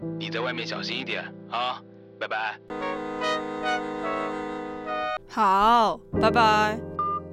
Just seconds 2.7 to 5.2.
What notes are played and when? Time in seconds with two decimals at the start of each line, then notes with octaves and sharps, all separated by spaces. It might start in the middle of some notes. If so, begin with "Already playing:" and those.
Already playing: D#3 G#3 B3
2.79 A#4 C#5
3.20 B4 D#5
3.62 D#5 F#5
4.03 C#5 E5
4.86 D#5 F#5